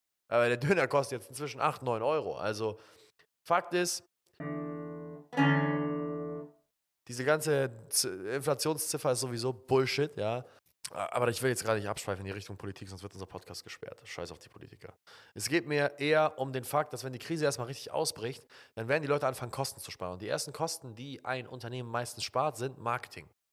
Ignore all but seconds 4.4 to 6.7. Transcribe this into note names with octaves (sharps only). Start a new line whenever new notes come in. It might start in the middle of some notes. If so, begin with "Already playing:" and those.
Already playing: E2 D3
B3
E2 D3 C#4